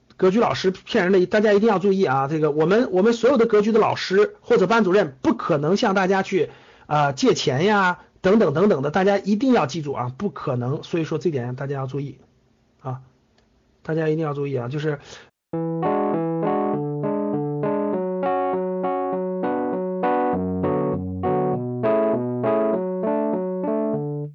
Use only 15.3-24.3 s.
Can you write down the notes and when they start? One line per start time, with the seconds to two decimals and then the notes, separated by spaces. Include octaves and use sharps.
15.53 E3
15.83 G#3 D4 F#4
16.13 E3
16.43 G#3 D4 F#4
16.73 D3
17.03 G#3 D4
17.33 D3
17.63 G#3 D4
17.93 F#3
18.23 C#4 F#4
18.53 F#3
18.83 C#4 F#4
19.13 F#3
19.43 B3 D4 F#4 B4
19.73 F#3
20.03 B3 D4 F#4 B4
20.33 F#2
20.63 D3 F#3 B3 F#4
20.93 F#2
21.23 D3 F#3 B3 F#4
21.53 B2
21.83 A3 C#4 E4 G#4
22.13 B2
22.43 A3 C#4 E4 G#4
22.73 F#3
23.03 A3 D4
23.33 F#3
23.63 A3 D4
23.94 D3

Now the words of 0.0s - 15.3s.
格局老师骗人的，大家一定要注意啊！这个我们我们所有的格局的老师或者班主任不可能向大家去啊借钱呀等等等等的，大家一定要记住啊，不可能。所以说这点大家要注意啊，大家一定要注意啊，就是